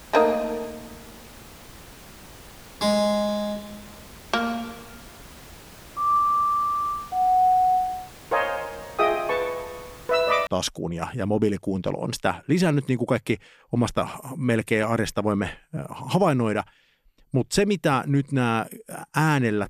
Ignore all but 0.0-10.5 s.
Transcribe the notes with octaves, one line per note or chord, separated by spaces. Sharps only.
A3 A#3 D#4
G#3
A#3
D6
F#5
A#4 C5 C#5 D#5 F5 G#5
F4 G#4 D#5 E5 G5 D#6
B4 A5 C#6
B4 E5 E6
D5 D#5 B5 D6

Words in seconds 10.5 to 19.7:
taskuun ja, ja mobiilikuuntelu on sitä lisännyt, niin kuin kaikki omasta melkein arjesta voimme äh, havainnoida. Mutta se, mitä nyt nämä äänellä